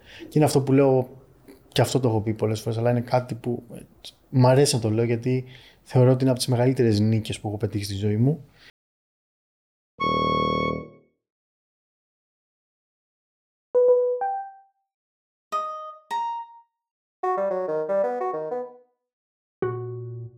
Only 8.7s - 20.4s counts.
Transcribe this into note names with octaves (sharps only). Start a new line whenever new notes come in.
D#1 C#6
B4
B4
G5
D#5
A#5
F#4
G3
F#3
D#3
G3
B3
F#4
D#3
B3
A#2 F#4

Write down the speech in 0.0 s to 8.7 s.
Και είναι αυτό που λέω, και αυτό το έχω πει πολλές φορές, αλλά είναι κάτι που ε, μ' αρέσει να το λέω γιατί θεωρώ ότι είναι από τις μεγαλύτερες νίκες που έχω πετύχει στη ζωή μου.